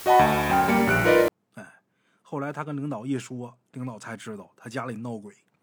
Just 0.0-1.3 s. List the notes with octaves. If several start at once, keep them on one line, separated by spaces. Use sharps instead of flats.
F#4 D#5 F#5 A5 B5
D2
F#2 G5 F6
G3 A#3 C#7
A#1 F#6 D7
D#4 F4 A#4 B4 D5 D#5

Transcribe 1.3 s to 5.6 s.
哎，后来他跟领导一说，领导才知道他家里闹鬼。